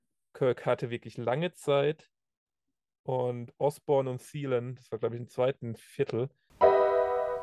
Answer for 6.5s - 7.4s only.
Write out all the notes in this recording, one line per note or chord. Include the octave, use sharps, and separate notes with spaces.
G4 B4 D#5 E5 F#5 B5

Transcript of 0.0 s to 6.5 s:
Kirk hatte wirklich lange Zeit. Und Osborne und Thielen, das war glaube ich im zweiten Viertel,